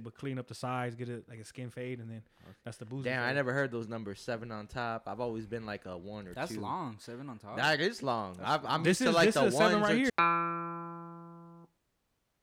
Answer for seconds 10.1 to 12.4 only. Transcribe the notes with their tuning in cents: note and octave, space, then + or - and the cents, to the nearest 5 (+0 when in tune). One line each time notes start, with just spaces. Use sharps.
E3 +40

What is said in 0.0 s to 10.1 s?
But clean up the sides, get it like a skin fade, and then that's the boozy. Damn, I never heard those numbers. Seven on top. I've always been like a one or That's two. long. Seven on top. That is long. I've, I'm This used to like this the is a seven ones right or here.